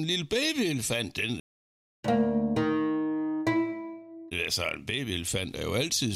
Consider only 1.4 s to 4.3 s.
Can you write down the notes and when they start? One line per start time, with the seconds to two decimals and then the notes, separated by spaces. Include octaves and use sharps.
2.04 D2 A#3
2.56 D#3
3.47 E4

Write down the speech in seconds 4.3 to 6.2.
altså, en babyelefant er jo altid